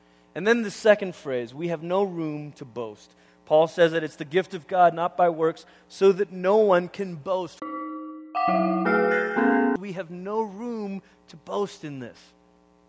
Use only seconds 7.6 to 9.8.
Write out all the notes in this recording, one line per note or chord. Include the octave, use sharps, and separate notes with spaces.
D#4
F5 F#5 D6
F#3 E4 E5
A3 G#4 B4 E6 F6 C7
F#6 G6 A6 A#6 C7
A3 B3 C#4 G#4 A4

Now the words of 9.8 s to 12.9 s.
We have no room to boast in this.